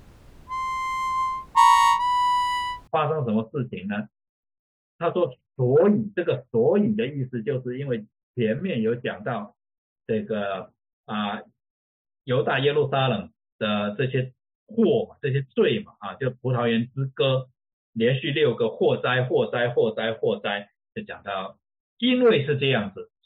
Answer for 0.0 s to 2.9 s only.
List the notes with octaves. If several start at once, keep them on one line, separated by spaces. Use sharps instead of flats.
C6
A#5 B5 C#6
B5